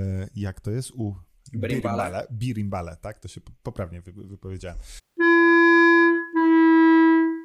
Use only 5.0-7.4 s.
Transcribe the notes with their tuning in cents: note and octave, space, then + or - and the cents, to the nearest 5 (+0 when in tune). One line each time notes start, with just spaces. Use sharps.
E4 +40
E4 -20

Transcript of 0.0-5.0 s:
jak to jest, u Birimbale. Birimbale, tak? To się poprawnie wypowiedziałem.